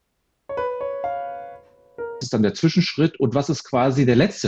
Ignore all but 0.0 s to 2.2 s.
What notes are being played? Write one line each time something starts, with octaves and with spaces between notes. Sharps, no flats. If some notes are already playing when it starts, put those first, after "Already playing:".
C#5
B4
C#5
F5
A#4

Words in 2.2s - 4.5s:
ist dann der Zwischenschritt und was ist quasi der letzte